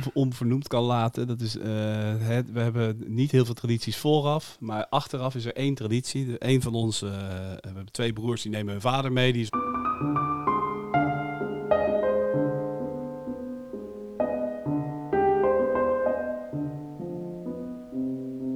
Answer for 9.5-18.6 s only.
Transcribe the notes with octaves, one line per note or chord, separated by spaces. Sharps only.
B3 D6
D6
D#6
D3
D6
G#3 C6
D3 F5
G#3
D#5
G#3
C5
D3
B3
B3
G#3
B3 D#5
D3
G#3 G4
C5
B3
C5
B3 D#5
D3
F3
B3
C3
C3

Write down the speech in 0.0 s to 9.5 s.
onvernoemd kan laten. Dat is, het, we hebben niet heel veel tradities vooraf, maar achteraf is er één traditie. Een van ons, uh, we hebben twee broers, die nemen hun vader mee, die is